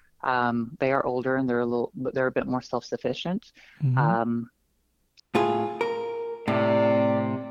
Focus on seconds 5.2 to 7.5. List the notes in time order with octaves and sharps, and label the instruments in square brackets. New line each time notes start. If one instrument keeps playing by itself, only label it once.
[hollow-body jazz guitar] A2 F4 G#4
A#4
[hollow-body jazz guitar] A2 [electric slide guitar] C3 [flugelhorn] D5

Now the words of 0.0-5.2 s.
um, they are older and they're a little they're a bit more self sufficient Mhm. um,